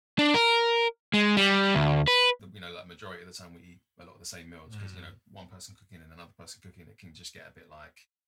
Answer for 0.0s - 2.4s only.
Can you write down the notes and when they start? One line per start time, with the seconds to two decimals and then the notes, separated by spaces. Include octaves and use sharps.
0.19 D4
0.34 A#4
1.14 G#3
1.37 G3
1.75 D2
2.08 B4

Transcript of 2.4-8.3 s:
that, You know, like majority of the time we eat a lot of the same meals because you Mm. know one person cooking and another person cooking, it can just get a bit like